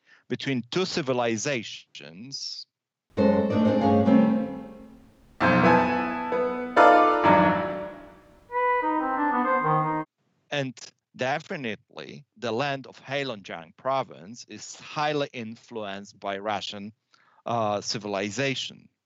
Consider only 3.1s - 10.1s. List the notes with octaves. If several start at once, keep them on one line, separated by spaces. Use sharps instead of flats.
F#2 G#3 C#4 A4 C5
A3 A#3 D4 D#4 D5
C4 D4 F4 G#4 C5
G2 C#4 D#4 G#4 F5
D#3 G3 A3 C4 C#4
B1 F2 C5
B3 E4 G#5 A5
B3
D#4 F4 A4 B4 D5 F5
G#1 F2 F#3 D4
B4
D#4
C4
D4
B3
C5
D#3
D#4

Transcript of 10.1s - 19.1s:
and definitely the land of Heilongjiang province is highly influenced by Russian uh, civilization.